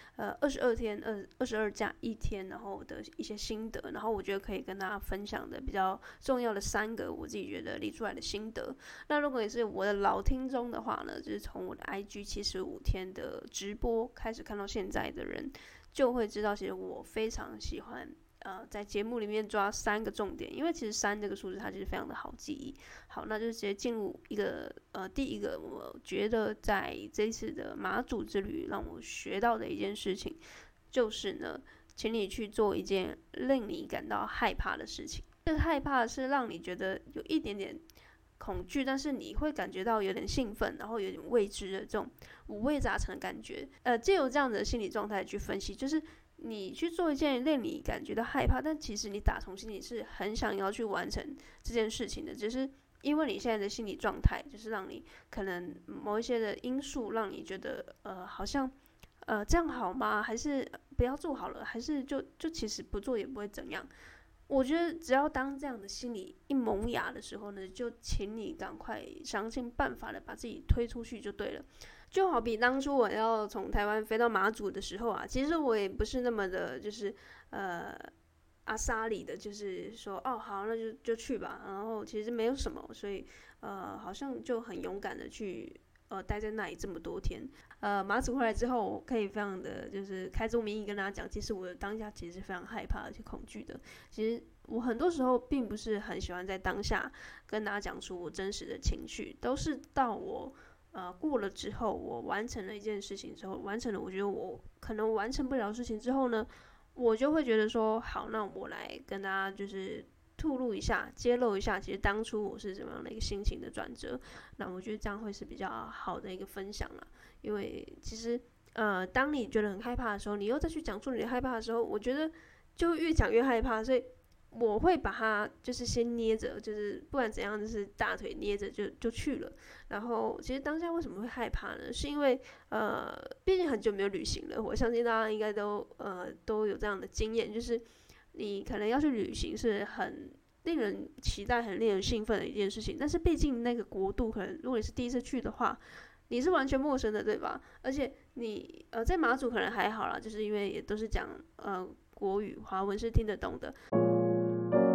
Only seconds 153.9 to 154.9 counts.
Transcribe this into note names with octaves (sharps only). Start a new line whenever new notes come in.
A#2 F3 G#3 C#5
F#3 A#3 C#4 D5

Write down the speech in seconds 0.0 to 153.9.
呃二十二天二二十二加一天，然后的一些心得。然后我觉得可以跟大家分享的比较重要的三个我自己觉得理出来的心得。那如果你是我的老听众的话呢，就是从我的 IG 七十五天的直播开始看到现在的人。就会知道，其实我非常喜欢呃在节目里面抓三个重点，因为其实三这个数字它其实非常的好记忆。好，那就直接进入一个呃第一个，我觉得在这次的马祖之旅让我学到的一件事情，就是呢，请你去做一件令你感到害怕的事情。这个害怕是让你觉得有一点点。恐惧，但是你会感觉到有点兴奋，然后有点未知的这种五味杂陈的感觉。呃，借由这样的心理状态去分析，就是你去做一件令你感觉到害怕，但其实你打从心里是很想要去完成这件事情的，只是因为你现在的心理状态，就是让你可能某一些的因素让你觉得，呃，好像呃这样好吗？还是不要做好了？还是就就其实不做也不会怎样？我觉得只要当这样的心理一萌芽的时候呢，就请你赶快想尽办法的把自己推出去就对了。就好比当初我要从台湾飞到马祖的时候啊，其实我也不是那么的，就是呃阿萨里的，就是说哦好，那就就去吧。然后其实没有什么，所以呃好像就很勇敢的去。呃，待在那里这么多天，呃，马祖回来之后，我可以非常的就是开宗明义跟大家讲，其实我的当下其实是非常害怕而且恐惧的。其实我很多时候并不是很喜欢在当下跟大家讲出我真实的情绪，都是到我呃过了之后，我完成了一件事情之后，完成了我觉得我可能完成不了事情之后呢，我就会觉得说，好，那我来跟大家就是。吐露一下，揭露一下，其实当初我是怎么样的一个心情的转折。那我觉得这样会是比较好的一个分享了。因为其实，呃，当你觉得很害怕的时候，你又再去讲出你的害怕的时候，我觉得就越讲越害怕。所以我会把它就是先捏着，就是不管怎样，就是大腿捏着就就去了。然后其实当下为什么会害怕呢？是因为呃，毕竟很久没有旅行了。我相信大家应该都呃都有这样的经验，就是。你可能要去旅行是很令人期待、很令人兴奋的一件事情，但是毕竟那个国度可能，如果你是第一次去的话，你是完全陌生的，对吧？而且你呃在马祖可能还好啦，就是因为也都是讲呃国语、华文是听得懂的。